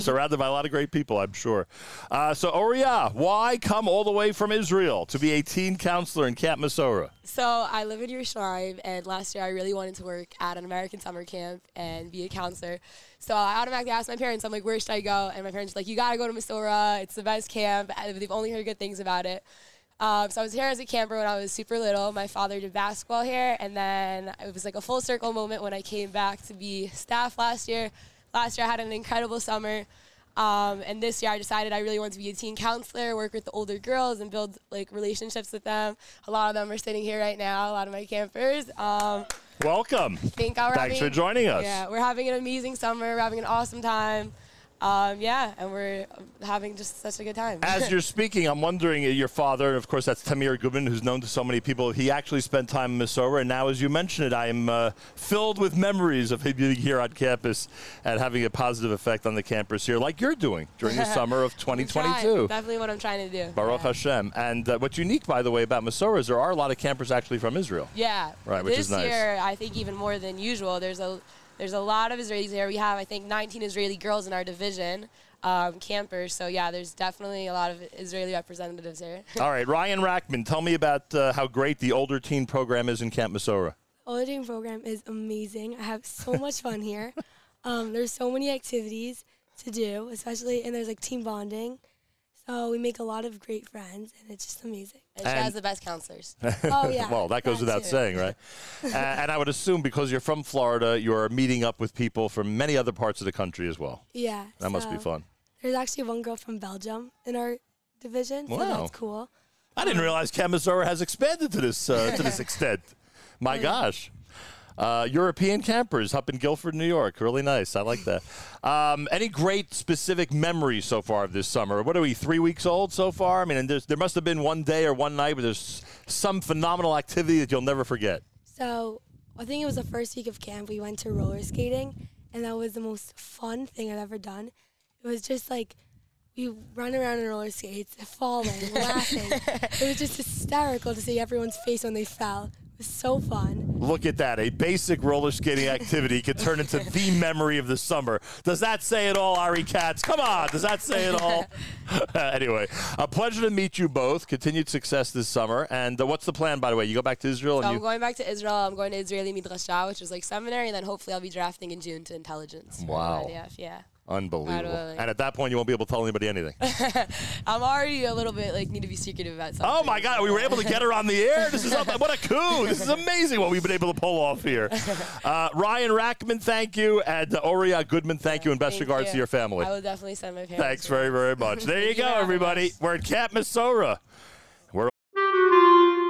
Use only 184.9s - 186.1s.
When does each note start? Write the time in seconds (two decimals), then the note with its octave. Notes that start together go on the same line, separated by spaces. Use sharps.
185.15 G4
185.32 F#4
185.50 F4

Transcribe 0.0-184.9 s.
surrounded by a lot of great people, I'm sure. Uh, so, Oria, why come all the way from Israel to be a teen counselor in Camp Mesorah? So I live in Yerushalayim, and last year I really wanted to work at an American summer camp and be a counselor. So I automatically asked my parents, I'm like, where should I go? And my parents were like, you gotta go to Mesorah. It's the best camp. They've only heard good things about it. Um, so I was here as a camper when I was super little. My father did basketball here, and then it was like a full circle moment when I came back to be staff last year. Last year I had an incredible summer. Um, and this year I decided I really wanted to be a teen counselor, work with the older girls and build like relationships with them. A lot of them are sitting here right now, a lot of my campers. Um, Welcome. I think we're Thanks having, for joining us. Yeah, we're having an amazing summer. We're having an awesome time. Um, yeah, and we're having just such a good time. As you're speaking, I'm wondering uh, your father, and of course that's Tamir Goodman, who's known to so many people. He actually spent time in Mesorah, and now, as you mentioned it, I am uh, filled with memories of him being here on campus and having a positive effect on the campus here, like you're doing during the summer of I'm trying. 2022. Definitely what I'm trying to do. Baruch yeah. Hashem. And uh, what's unique, by the way, about Mesorah is there are a lot of campers actually from Israel. Yeah. Right, which this is nice. year, I think even more than usual. There's a there's a lot of Israelis here. We have I think 19 Israeli girls in our division, um, campers. So yeah, there's definitely a lot of Israeli representatives here. All right, Ryan Rackman, tell me about uh, how great the older teen program is in Camp Mesorah. teen program is amazing. I have so much fun here. Um, there's so many activities to do, especially and there's like team bonding. So we make a lot of great friends, and it's just amazing. And she has the best counselors. Oh yeah. well, that goes that without too. saying, right? uh, and I would assume because you're from Florida, you're meeting up with people from many other parts of the country as well. Yeah. That must be fun. There's actually one girl from Belgium in our division, so Wow. that's cool. I didn't realize Camp Mesorah has expanded to this uh, to this extent. My gosh. Uh, European campers up in Guilford, New York. Really nice. I like that. Um, any great specific memories so far of this summer? What are we, three weeks old so far? I mean, and there's, there must have been one day or one night where there's some phenomenal activity that you'll never forget. So I think it was the first week of camp. We went to roller skating, and that was the most fun thing I've ever done. It was just like we run around in roller skates, falling, laughing. It was just hysterical to see everyone's face when they fell. Was so fun. Look at that. A basic roller skating activity can turn into the memory of the summer. Does that say it all, Ari Katz? Come on. Does that say it all? anyway, a pleasure to meet you both. Continued success this summer. And uh, what's the plan, by the way? You go back to Israel So I'm you. going back to Israel. I'm going to Israeli Midrashah, which is like seminary, and then hopefully I'll be drafting in June to intelligence. Wow. Yeah. Unbelievable. And at that point, you won't be able to tell anybody anything. I'm already a little bit like need to be secretive about something. Oh my God, we were able to get her on the air. This is what a coup! This is amazing what we've been able to pull off here. Uh, Ryan Rackman, thank you, and uh, Oria Goodman, thank you, and best Thank regards you. to your family. I will definitely send my parents. Thanks very, very much. There you go, everybody. We're at Camp Mesorah. We're